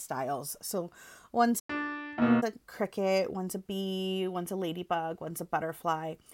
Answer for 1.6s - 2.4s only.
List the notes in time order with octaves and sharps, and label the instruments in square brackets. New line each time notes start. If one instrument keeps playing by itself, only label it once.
[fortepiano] D4
[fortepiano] D#2 B2 [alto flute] A#3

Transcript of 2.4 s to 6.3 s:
a cricket, one's a bee, one's a ladybug, one's a butterfly.